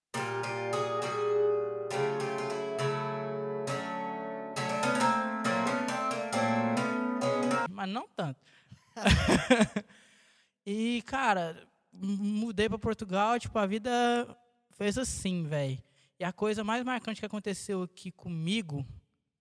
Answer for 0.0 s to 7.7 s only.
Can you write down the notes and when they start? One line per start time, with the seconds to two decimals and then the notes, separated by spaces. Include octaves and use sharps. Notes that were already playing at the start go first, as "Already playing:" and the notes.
0.14 A#2 G3 F4 G4
0.43 F4 G4
0.73 F#4 G#4
1.02 A#2 G3 F#4 G#4
1.90 C#3 F#3 A3 F4 G4
2.20 F4 G4
2.38 F4
2.50 E4 F#4
2.79 C#3 F#3 A3 E4 F#4
3.67 D3 F#3 A3 C#4 D#4
4.56 D3 F#3 A3 C#4
4.69 D4
4.83 B3 C#4
4.95 C#4
5.00 A#3 C4
5.44 A#2 F#3 A3 A#3 C4
5.67 B3 C#4
5.88 C4 D4
6.11 A#3
6.33 A#2 F#3 A3 A#3 C4
6.77 B3 C#4
7.21 B2 G#3 B3 C#4
7.43 B3
7.51 A#3 C4